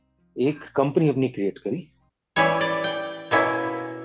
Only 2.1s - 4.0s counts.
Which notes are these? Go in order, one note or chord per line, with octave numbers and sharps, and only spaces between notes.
E3 G3 C#4 E4 C#5
D5
G5
B2 A#3 C#4 E4